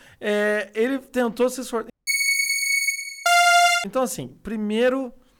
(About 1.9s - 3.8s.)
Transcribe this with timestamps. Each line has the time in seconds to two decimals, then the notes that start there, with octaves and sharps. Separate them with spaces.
2.07 C#7
3.26 F5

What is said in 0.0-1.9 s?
É, ele tentou se esforçar.